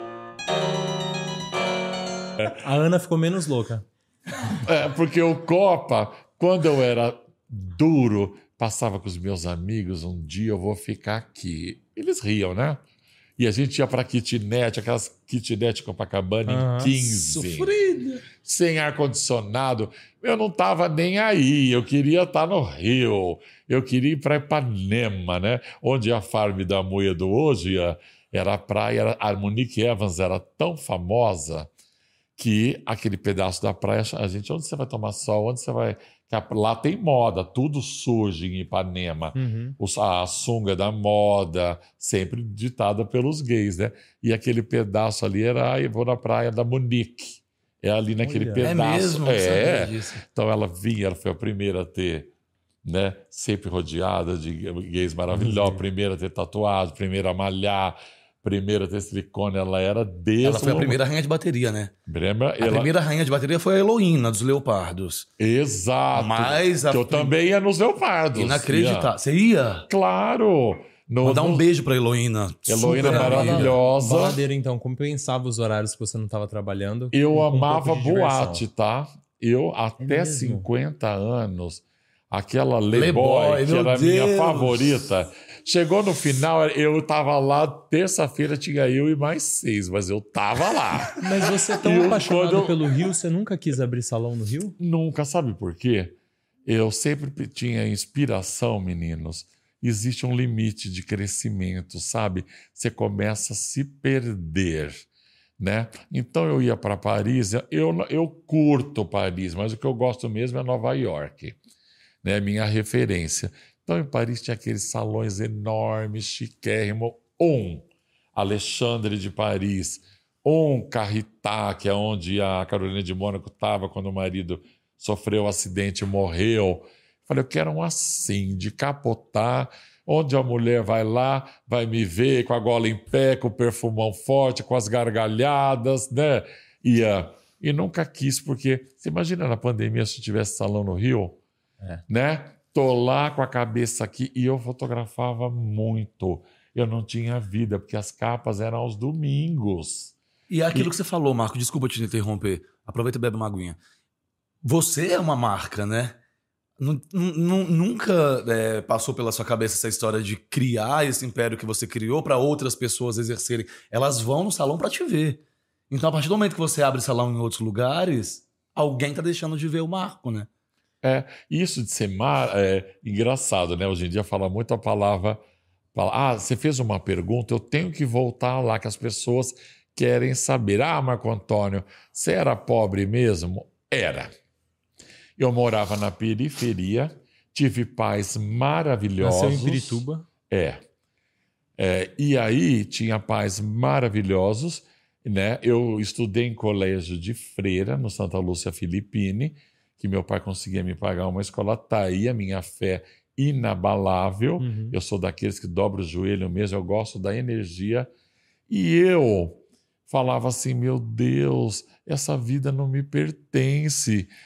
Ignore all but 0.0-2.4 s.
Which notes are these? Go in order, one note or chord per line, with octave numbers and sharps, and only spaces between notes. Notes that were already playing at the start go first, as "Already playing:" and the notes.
Already playing: A#2 F3
G#5
D#2 D#3 F#3 A#3 A#5
B5
B5
B5
A#5
G#5
B5
B5
D2 D3 F#3 A#3 D4 D6
B5
F#5
F5